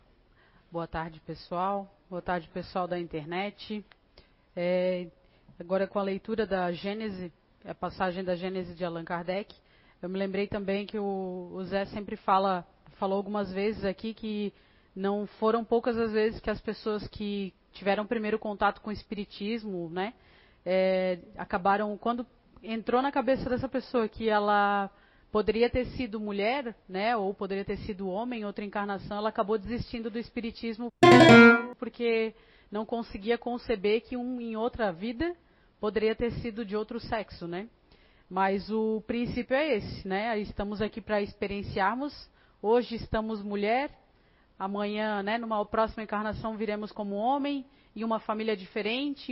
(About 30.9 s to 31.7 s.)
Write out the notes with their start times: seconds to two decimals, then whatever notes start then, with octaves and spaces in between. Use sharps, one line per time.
31.03 F4
31.11 B3
31.20 E4
31.29 A#3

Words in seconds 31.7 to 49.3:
porque não conseguia conceber que um em outra vida poderia ter sido de outro sexo, né? Mas o princípio é esse, né? Estamos aqui para experienciarmos. Hoje estamos mulher, amanhã, né, numa próxima encarnação viremos como homem, em uma família diferente,